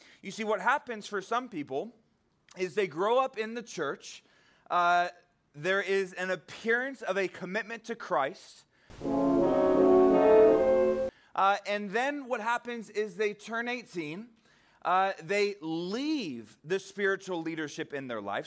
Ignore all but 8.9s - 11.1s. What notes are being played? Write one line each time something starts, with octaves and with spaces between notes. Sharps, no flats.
C#3 F3 A3 C#4 F4
C#3 F#3 C4 D#4 F#4
F#3 A3 C#4 F#4
F2 C#3 A3 D#4 A4
A3 C4 F#4 C5